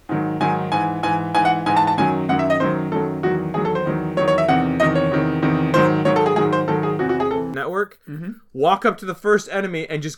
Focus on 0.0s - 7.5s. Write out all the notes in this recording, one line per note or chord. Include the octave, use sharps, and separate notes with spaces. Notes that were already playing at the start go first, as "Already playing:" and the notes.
G#2 D#3 F#3
G#2 D#3 F#3 G#5
G#2 E3 G#5
G#2 E3 G#5
G#2 E3 G#5
F#5
G#2 E3 G#5
A5
A5
F#2 D#3 F#3 G#5
F#2 D#3 F#3 F#5
E5
D#5
F#2 D#3 F#3 C5
F#2 D#3 F#3 A4
E2 D#3 F#3 F#4
E2 D#3 F#3 G#4
A4
C5
E2 D#3 F#3
E2 D#3 F#3 C#5
C#5
E5
E2 C3 D#3 F#5
E2 C3 D#3 D#5
C#5
E2 C3 D#3
E2 C3 D#3
G#2 D#3 F#3 C5
G#2 D#3 F#3 C#5
A4
G#4
G#2 D#3 F#3 G#4
C5
G#2 D#3 F#3 A4
G#4
E2 C3 E3 F#4
F#4
G#4
C3 E3 A4